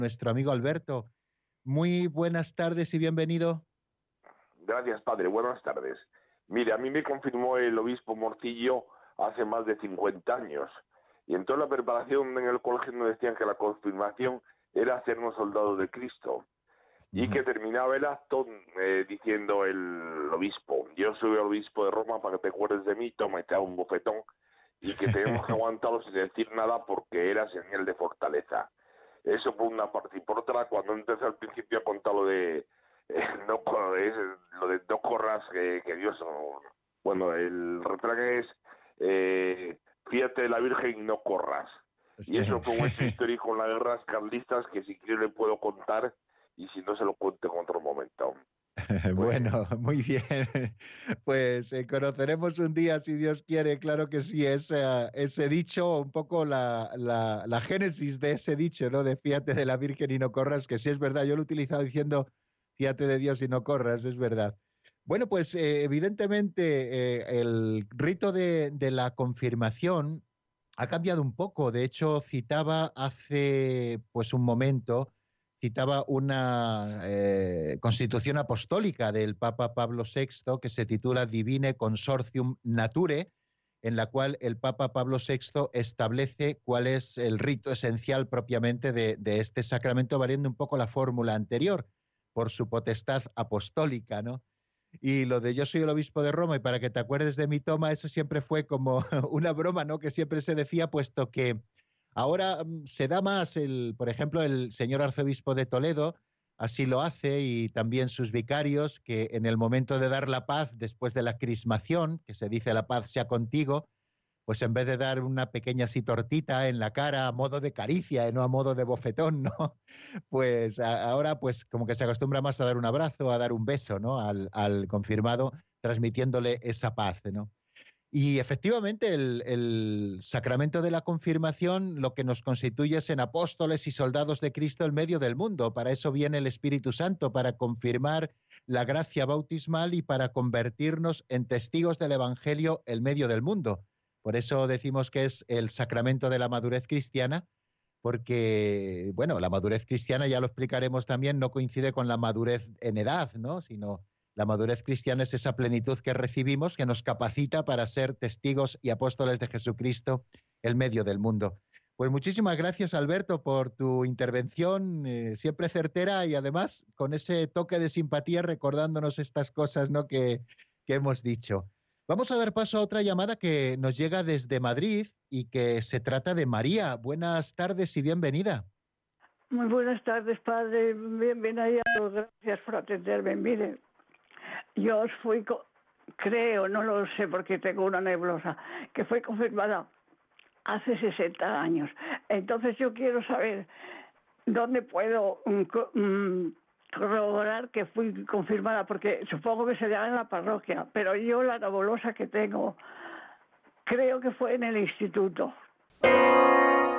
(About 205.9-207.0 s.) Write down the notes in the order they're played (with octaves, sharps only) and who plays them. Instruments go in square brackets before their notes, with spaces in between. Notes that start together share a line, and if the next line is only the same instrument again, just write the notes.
[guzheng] B3 [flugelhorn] C#4 [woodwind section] F4 D#5 A#5 [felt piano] C5 C7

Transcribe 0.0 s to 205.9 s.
nuestro amigo Alberto. Muy buenas tardes y bienvenido. Gracias, padre. Buenas tardes. Mire, a mí me confirmó el obispo Morcillo hace más de 50 años Y en toda la preparación en el colegio nos decían que la confirmación era hacernos soldados de Cristo. Y que terminaba el acto eh, diciendo el obispo, yo soy el obispo de Roma para que te acuerdes de mí, toma y te hago un bofetón, y que tenemos que aguantarlo sin decir nada porque era señal de fortaleza. Eso por una parte. Y por otra, cuando antes al principio ha contado lo de eh, no es lo de no corras que, que Dios no- bueno el refrán es eh, fíjate de la Virgen y no corras y eso fue un hecho histórico con las guerras carlistas que si quiere le puedo contar y si no se lo cuento en otro momento Bueno, muy bien. Pues eh, conoceremos un día, si Dios quiere, claro que sí, ese, ese dicho, un poco la, la, la génesis de ese dicho, ¿no? De fíate de la Virgen y no corras, que sí es verdad, yo lo he utilizado diciendo fíate de Dios y no corras, es verdad. Bueno, pues eh, evidentemente eh, el rito de, de la confirmación ha cambiado un poco. De hecho, citaba hace pues un momento citaba una eh, constitución apostólica del Papa Pablo VI que se titula Divine Consortium Nature, en la cual el Papa Pablo VI establece cuál es el rito esencial propiamente de, de este sacramento, variando un poco la fórmula anterior por su potestad apostólica, ¿no? Y lo de yo soy el obispo de Roma y para que te acuerdes de mi toma, eso siempre fue como una broma, ¿no? Que siempre se decía, puesto que Ahora mm, se da más, el, por ejemplo, el señor arzobispo de Toledo así lo hace y también sus vicarios, que en el momento de dar la paz después de la crismación, que se dice la paz sea contigo, pues en vez de dar una pequeña así tortita en la cara a modo de caricia y no a modo de bofetón, ¿no? Pues ahora pues como que se acostumbra más a dar un abrazo, a dar un beso, ¿no? Al, al confirmado, transmitiéndole esa paz, ¿no? Y efectivamente el, sacramento de la confirmación lo que nos constituye es en apóstoles y soldados de Cristo en medio del mundo. Para eso viene el Espíritu Santo, para confirmar la gracia bautismal y para convertirnos en testigos del Evangelio en medio del mundo. Por eso decimos que es el sacramento de la madurez cristiana, porque, bueno, la madurez cristiana, ya lo explicaremos también, no coincide con la madurez en edad, ¿no? Sino la madurez cristiana es esa plenitud que recibimos que nos capacita para ser testigos y apóstoles de Jesucristo en medio del mundo. Pues muchísimas gracias, Alberto, por tu intervención, eh, siempre certera y además con ese toque de simpatía recordándonos estas cosas ¿no? que, que hemos dicho. Vamos a dar paso a otra llamada que nos llega desde Madrid y que se trata de María. Buenas tardes y bienvenida. Muy buenas tardes, padre. Bienvenida. Gracias por atenderme. Mire, yo fui, co- creo, no lo sé porque tengo una nebulosa, que fue confirmada hace 60 años. Entonces yo quiero saber dónde puedo mm, mm, corroborar que fui confirmada, porque supongo que será en la parroquia, pero yo la nebulosa que tengo, creo que fue en el instituto.